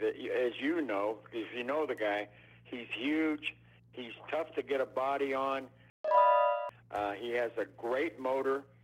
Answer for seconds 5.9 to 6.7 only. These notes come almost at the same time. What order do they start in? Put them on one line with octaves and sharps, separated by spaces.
D#5 D5 B5 F5 D#6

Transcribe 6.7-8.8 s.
Uh, he has a great motor.